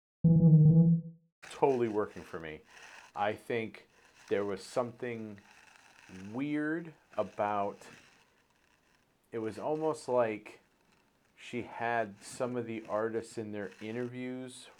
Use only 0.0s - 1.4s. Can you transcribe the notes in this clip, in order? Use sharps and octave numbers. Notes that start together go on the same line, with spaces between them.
E3
E3
D#3
D#3
E3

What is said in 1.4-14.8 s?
totally working for me. I think there was something weird about it was almost like she had some of the artists in their interviews